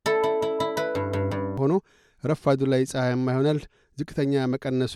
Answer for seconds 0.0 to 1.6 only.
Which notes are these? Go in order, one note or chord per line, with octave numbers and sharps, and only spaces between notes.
E4 A4
E4
E4
E4
E4 B4
G2
G2
G2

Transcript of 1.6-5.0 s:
ሆኖ ረፋዱ ላይ ፀሐያማ ይሆናል። ዝቅተኛ መቀነስ